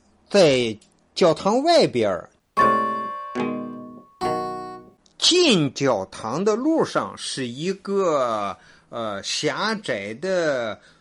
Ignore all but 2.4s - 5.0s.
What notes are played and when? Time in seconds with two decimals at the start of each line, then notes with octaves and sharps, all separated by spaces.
2.57 A2 C3 G#3 C5 D5 C#6 A6
3.35 B2 D#3 G#3
4.21 B1 D#3 F#4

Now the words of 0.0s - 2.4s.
在教堂外边